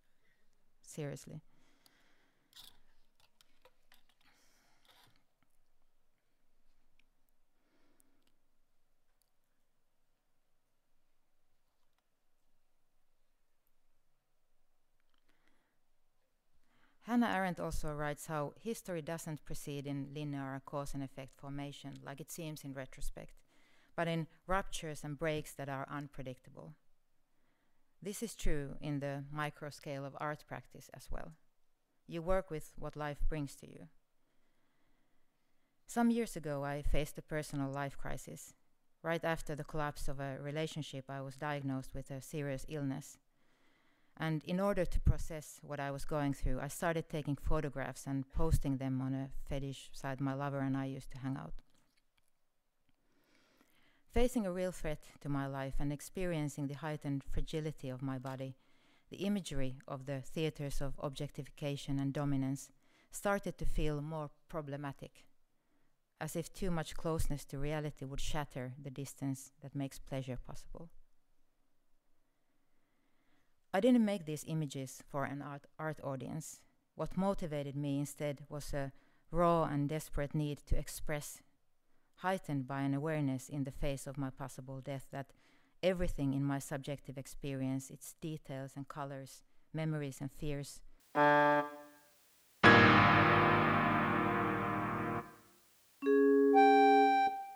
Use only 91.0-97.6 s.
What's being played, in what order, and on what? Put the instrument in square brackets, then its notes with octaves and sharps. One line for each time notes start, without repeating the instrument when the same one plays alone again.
[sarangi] D3
[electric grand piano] G#1 G2 A#2 D#3 G#6
[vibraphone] C#4 G#4
[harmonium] G5